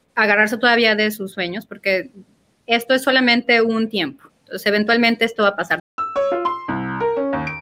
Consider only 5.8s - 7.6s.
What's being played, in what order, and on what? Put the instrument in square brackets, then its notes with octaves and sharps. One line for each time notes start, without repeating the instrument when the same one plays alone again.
[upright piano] E6
C#5
F4
C6
C2
A#4
C#4
D#2
D7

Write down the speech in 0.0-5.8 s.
agarrarse todavía de sus sueños, porque esto es solamente un tiempo. Entonces, eventualmente esto va a pasar.